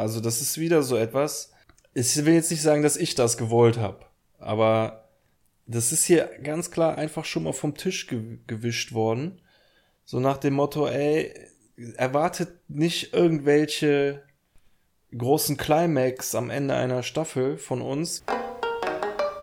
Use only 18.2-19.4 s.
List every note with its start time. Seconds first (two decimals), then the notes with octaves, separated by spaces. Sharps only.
18.28 A#3 C4 B4
18.63 A#4
18.82 D#3 F#3
19.03 G#3
19.19 D5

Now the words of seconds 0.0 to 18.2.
Also, das ist wieder so etwas. Ich will jetzt nicht sagen, dass ich das gewollt habe, aber das ist hier ganz klar einfach schon mal vom Tisch ge gewischt worden. So nach dem Motto, ey, erwartet nicht irgendwelche großen Climax am Ende einer Staffel von uns.